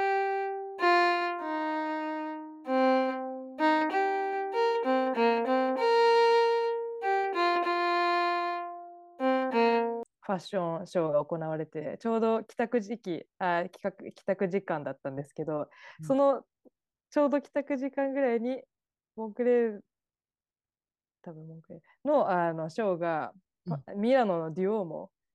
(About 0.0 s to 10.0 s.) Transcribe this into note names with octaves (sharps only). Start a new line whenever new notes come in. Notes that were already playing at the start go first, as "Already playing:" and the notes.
Already playing: G4
F4
D#4
C4
D#4
G4
A#4
C4
A#3
C4
A#4
G4
F4
F4
C4
A#3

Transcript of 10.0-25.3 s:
ファッションショーが行われてちょうど帰宅時期あ企画帰宅時間だったんですけど、うん。そのちょうど帰宅時間ぐらいにモンクレール多分モンクレールのあのショーが、ミラノのデュオーモ